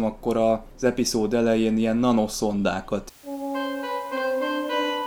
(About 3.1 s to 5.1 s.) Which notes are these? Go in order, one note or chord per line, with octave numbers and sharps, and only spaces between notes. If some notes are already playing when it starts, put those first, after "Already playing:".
C#4
C5
B4
C4 C5
D4 C5
D4 B4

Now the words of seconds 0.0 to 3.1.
akkor az epizód elején ilyen nanoszondákat